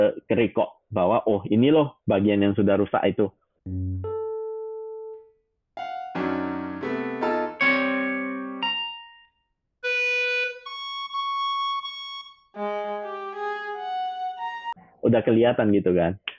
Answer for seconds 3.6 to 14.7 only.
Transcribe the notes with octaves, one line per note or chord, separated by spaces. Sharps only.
F#2
A4
F5 F#5
F#2 D#3 F#3 C#4 D4
C3 A3 B3
E2 D#4 F4 A4 A5 F6
G3 C4 C#5
A#5
B4
C#6
C#6
C#6
G#3
G4
G#4
F#5
A#5